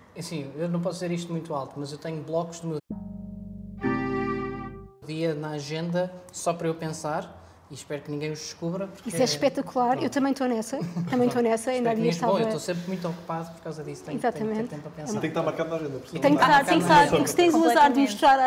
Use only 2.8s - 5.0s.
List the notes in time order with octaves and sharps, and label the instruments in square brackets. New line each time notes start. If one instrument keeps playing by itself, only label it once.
[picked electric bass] G1 F#3 G#3
[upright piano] C3 [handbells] A3 E4 A6 [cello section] G4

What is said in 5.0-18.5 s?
dia na agenda só para eu pensar e espero que ninguém os descubra. Isso é, é espetacular, Pronto. eu também estou nessa, também estou nessa, ainda ali estava... Bom, eu estou sempre muito ocupado por causa disso, tenho, Exatamente. tenho que ter tempo a pensar. Tem que estar marcado na agenda. Porque tem que estar, tem que estar, porque se tens o azar de mostrar a